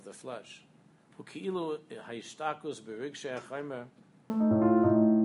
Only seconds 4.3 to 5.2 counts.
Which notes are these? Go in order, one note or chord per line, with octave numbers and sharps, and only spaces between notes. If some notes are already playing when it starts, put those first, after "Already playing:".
Already playing: A3
D#4
A2
F4
A2 D#4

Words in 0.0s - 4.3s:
the flesh. Ukilu hayishtakus berigshe achaymer,